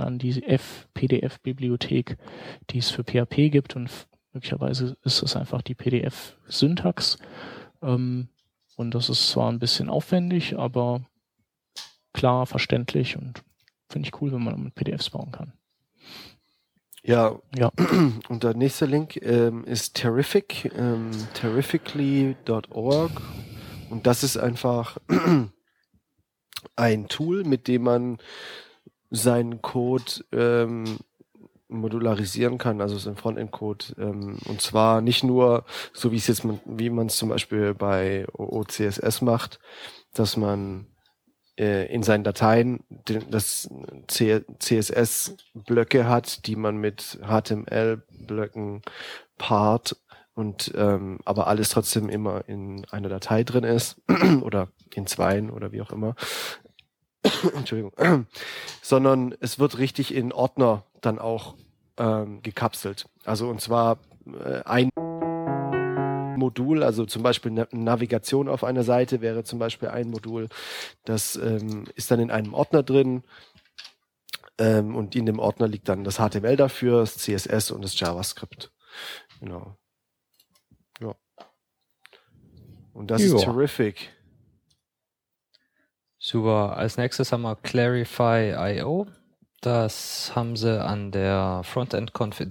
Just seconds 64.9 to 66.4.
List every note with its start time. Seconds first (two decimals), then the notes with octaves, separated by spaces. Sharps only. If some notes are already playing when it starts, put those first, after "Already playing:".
64.97 E3
65.21 E3
65.47 C#3
65.72 F#4
65.97 C#3